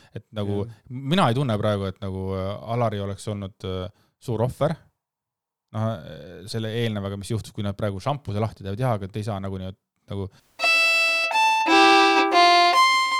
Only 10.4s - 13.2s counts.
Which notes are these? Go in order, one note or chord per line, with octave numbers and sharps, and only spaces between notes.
E5
A5
E4 G4
F4
C6